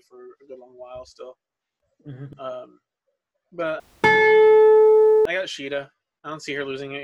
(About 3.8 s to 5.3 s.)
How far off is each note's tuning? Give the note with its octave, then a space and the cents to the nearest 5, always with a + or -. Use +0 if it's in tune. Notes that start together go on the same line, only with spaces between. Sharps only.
A4 -25